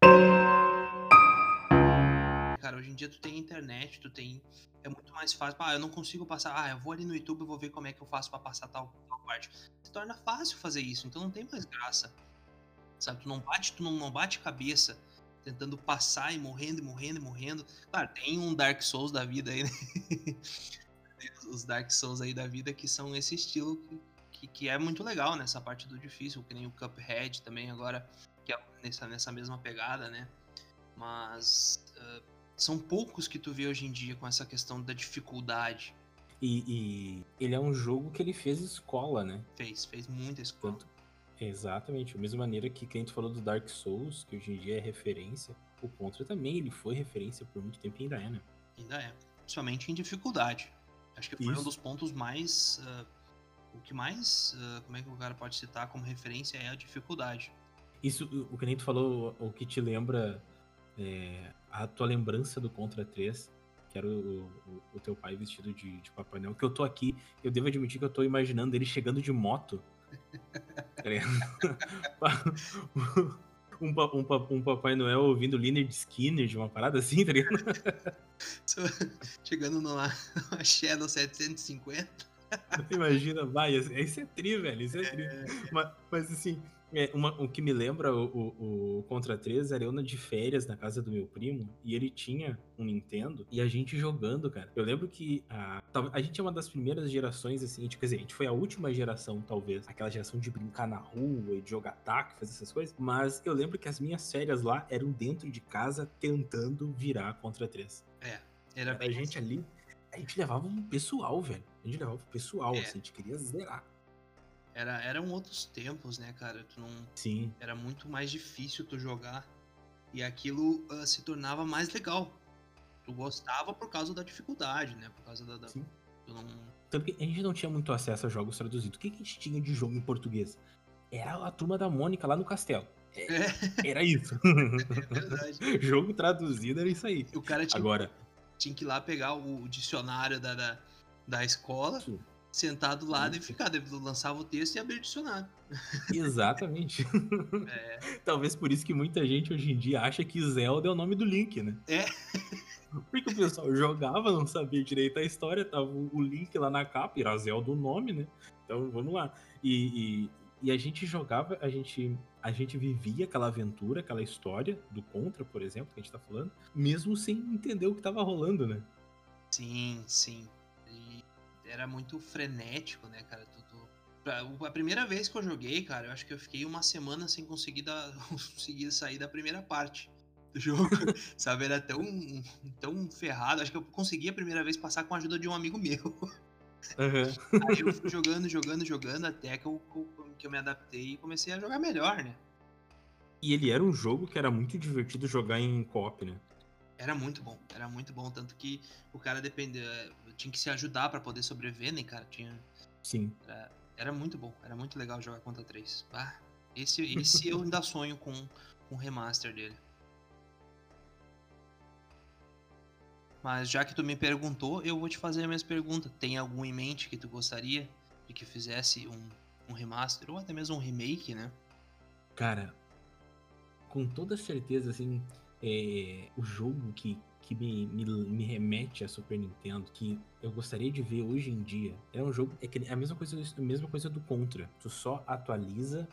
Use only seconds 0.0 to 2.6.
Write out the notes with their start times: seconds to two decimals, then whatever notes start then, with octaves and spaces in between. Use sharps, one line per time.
0.02 F#3 C5 E7
1.11 D#6 D7
1.71 C#2